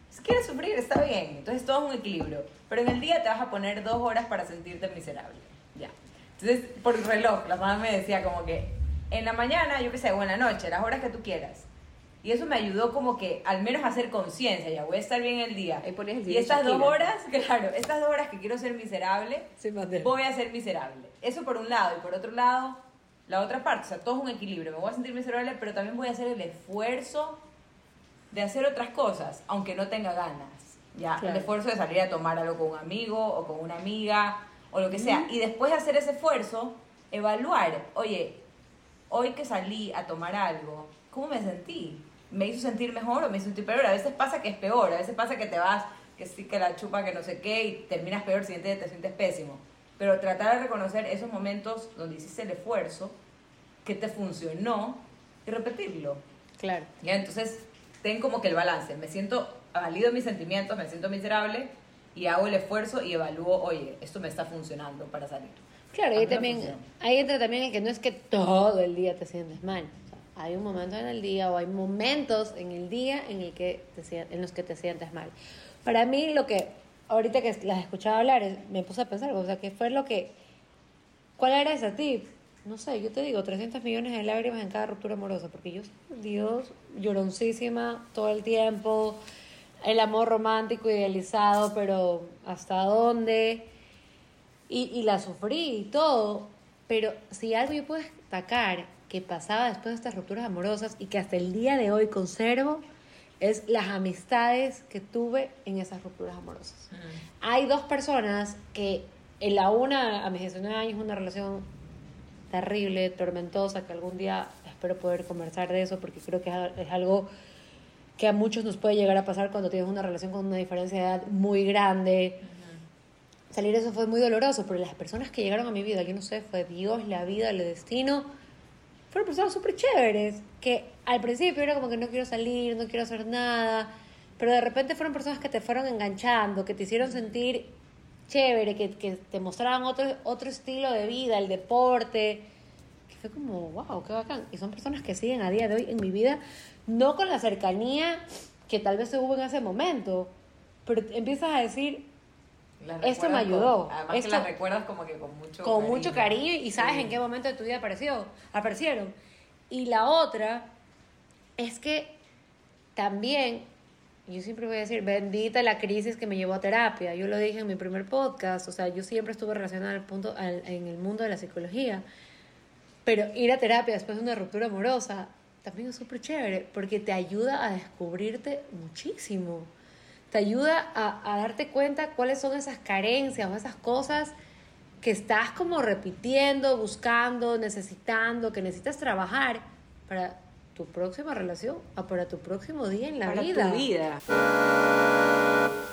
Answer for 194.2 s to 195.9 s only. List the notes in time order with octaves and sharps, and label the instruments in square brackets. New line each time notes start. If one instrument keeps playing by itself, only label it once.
[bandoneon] C#3 G#3 A#3 D4 A#4 B4